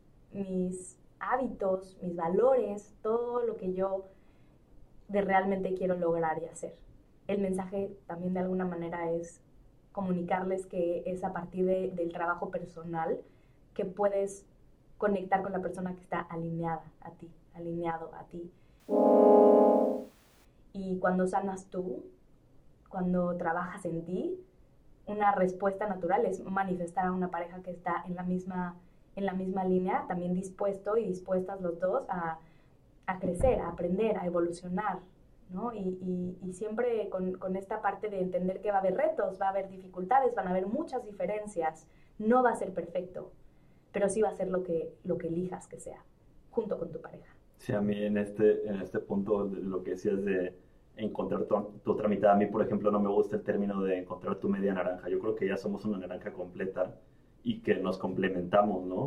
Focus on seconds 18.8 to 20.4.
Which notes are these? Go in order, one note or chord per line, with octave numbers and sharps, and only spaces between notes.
G#3 A3 B3 C4 D4 G#4